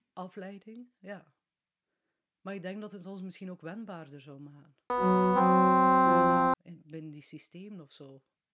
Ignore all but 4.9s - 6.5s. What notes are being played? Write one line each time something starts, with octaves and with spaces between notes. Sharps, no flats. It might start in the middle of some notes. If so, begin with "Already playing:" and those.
Already playing: B3
F#3
F#3 C4
F3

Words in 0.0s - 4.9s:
Afleiding, ja. Maar ik denk dat het ons misschien ook wendbaarder zou maken.